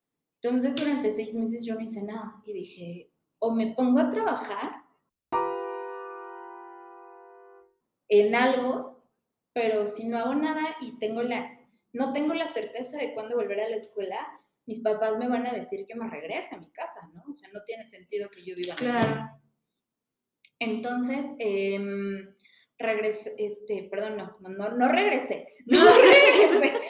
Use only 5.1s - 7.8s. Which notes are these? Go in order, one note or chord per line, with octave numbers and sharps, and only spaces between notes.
F4 G4 B4 A#5 D6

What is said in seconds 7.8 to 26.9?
en algo, pero si no hago nada y tengo la, no tengo la certeza de cuándo volver a la escuela, mis papás me van a decir que me regrese a mi casa, ¿no? O sea, no tiene sentido que yo viva en la ciudad. Claro. Entonces, em, regresé, este, perdón, no, no, no, no regresé, no regresé.